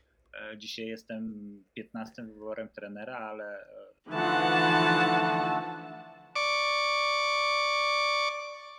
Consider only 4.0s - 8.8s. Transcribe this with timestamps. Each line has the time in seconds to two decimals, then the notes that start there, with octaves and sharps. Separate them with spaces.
4.11 D3 E3 F3 A3 D#4 F#5 A5
6.36 D5 C#6 D6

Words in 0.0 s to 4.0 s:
E, dzisiaj jestem 15 wyborem trenera, ale e,